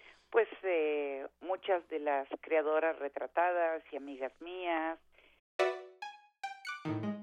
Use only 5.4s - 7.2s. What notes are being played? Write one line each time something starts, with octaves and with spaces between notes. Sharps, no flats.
F#4 B4 D5 E5 F#5 D6
G#5
G5
D6 F#6 C#7
A2 D#3
G#3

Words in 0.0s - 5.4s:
pues eh, muchas de las creadoras retratadas y amigas mías